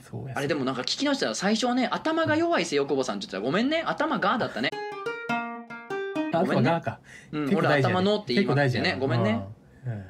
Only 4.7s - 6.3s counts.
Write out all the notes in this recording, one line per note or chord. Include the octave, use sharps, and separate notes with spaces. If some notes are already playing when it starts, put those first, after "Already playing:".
G#4
G4
A#4
A#3
A#3
G4
D#4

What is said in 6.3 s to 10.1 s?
あごめんね。頭がかうん俺頭のって言いまくってね。ごめんねうん。